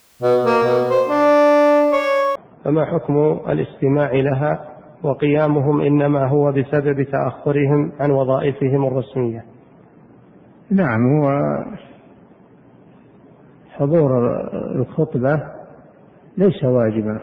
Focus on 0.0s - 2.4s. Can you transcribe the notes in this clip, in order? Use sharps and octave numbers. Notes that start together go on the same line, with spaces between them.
B2
A#3
B2
C5
D4
C#5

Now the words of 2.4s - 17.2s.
فما حكم الاستماع لها؟ وقيامهم إنما هو بسبب تأخرهم عن وظائفهم الرسمية. نعم هو حضور الخطبة ليس واجبا.